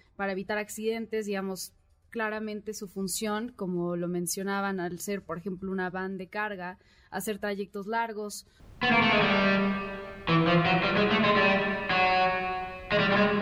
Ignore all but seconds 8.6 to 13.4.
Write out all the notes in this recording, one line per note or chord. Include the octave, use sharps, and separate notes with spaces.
B3
A#3
A3
G#3
G3
E3
F3
F#3
G3
G#3
A3
G#3
G3
F#3
G#3
G3
G3
G#3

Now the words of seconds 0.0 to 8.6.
para evitar accidentes, digamos, claramente su función, como lo mencionaban, al ser, por ejemplo, una van de carga, hacer trayectos largos,